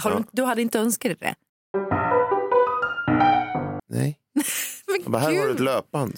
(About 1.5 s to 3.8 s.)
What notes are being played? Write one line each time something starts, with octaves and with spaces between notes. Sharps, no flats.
G3
A#1
B4
G4
B4
D#6
F6
B1
G5
F#5
G1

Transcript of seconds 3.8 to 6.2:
Nej. Men bara, här har du ett löpband.